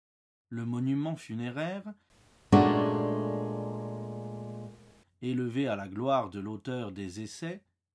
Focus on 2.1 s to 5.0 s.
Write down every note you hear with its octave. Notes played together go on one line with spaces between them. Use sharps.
A#2 G#3 A3 C#4 D4 F#4